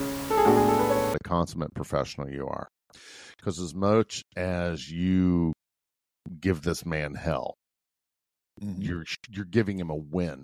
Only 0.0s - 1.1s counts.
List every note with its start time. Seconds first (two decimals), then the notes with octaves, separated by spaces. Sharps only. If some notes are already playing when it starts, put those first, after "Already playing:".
Already playing: C#3 G#3 C#4
0.30 A4
0.37 G#4
0.45 A2 G#3 B3 D4 F#4
0.56 G#4
0.68 A4
0.79 B4
0.89 C#5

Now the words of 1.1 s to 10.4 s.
a consummate professional you are, because as much as you give this man hell, Mhm. you're you're giving him a win